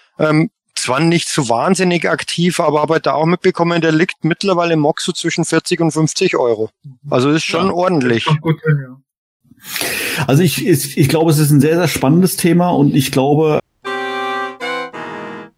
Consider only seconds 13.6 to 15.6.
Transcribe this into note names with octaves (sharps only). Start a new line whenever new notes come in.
B2 C4 C#4 G4
E3 C4 B4 C5 F#5
G#2 B2 D#3 E3 G#3 A#3